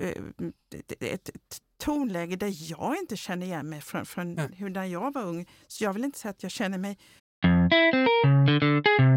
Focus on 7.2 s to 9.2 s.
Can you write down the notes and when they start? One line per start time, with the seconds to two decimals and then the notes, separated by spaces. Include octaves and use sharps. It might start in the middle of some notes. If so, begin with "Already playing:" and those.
7.44 F2
7.72 E4
7.93 C4
8.06 A#4
8.24 C#3
8.48 D3
8.62 D3
8.86 G#4
8.99 C3